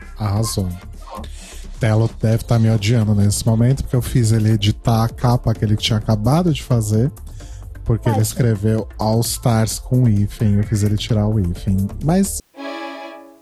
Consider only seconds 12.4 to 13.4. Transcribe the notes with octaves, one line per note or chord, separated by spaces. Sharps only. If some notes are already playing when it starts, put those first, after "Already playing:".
C#4 E4 G#4 D5 G#5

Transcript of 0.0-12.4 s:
Arrasou. Telo deve estar me odiando nesse momento, porque eu fiz ele editar a capa que ele tinha acabado de fazer. Porque ele escreveu All Stars com hífen, eu fiz ele tirar o hífen. Mas